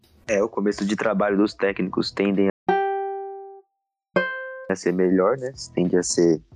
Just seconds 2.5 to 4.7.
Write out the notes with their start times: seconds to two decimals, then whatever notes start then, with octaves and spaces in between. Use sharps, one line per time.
2.68 G4
4.16 C5